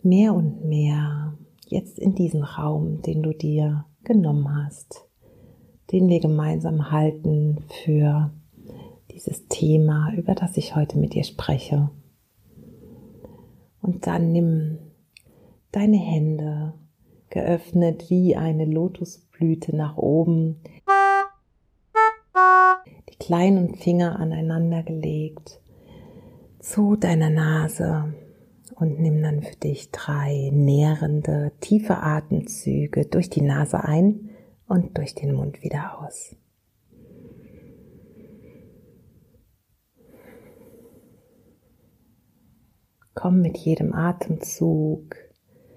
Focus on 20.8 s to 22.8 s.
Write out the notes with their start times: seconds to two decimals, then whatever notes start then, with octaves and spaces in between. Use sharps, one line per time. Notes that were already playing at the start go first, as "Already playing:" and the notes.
20.88 G4
21.96 A4
22.36 F#4